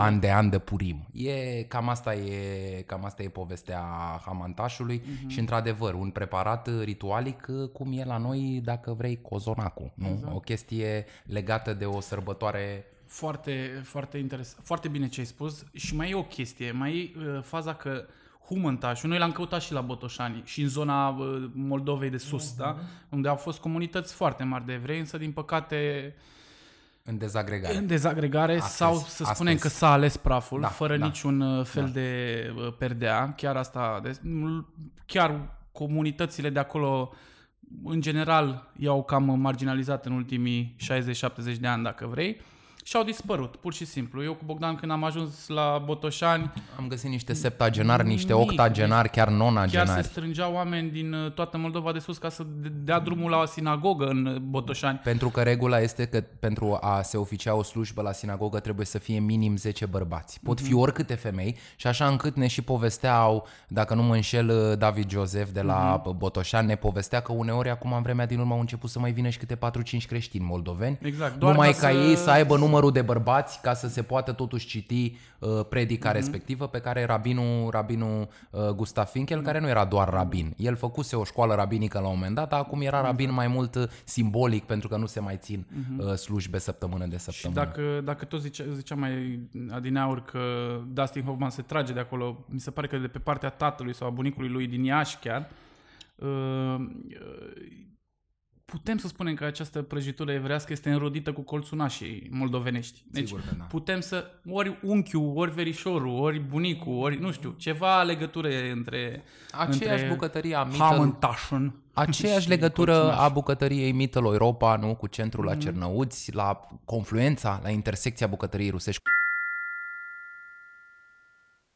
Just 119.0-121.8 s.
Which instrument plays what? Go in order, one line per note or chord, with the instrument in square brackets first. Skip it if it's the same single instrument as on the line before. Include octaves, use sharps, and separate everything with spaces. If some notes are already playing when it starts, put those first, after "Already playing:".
[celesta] F6 A6 B6